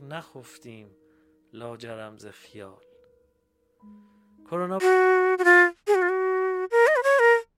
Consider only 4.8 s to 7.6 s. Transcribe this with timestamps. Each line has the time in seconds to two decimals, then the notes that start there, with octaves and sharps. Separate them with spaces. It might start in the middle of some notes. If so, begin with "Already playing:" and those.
4.81 F#4
5.38 F#4
5.44 F4
5.87 G#4
5.95 F#4
6.02 F4
6.09 F#4
6.71 A#4
6.87 D#5
6.96 B4
7.03 C#5
7.19 A#4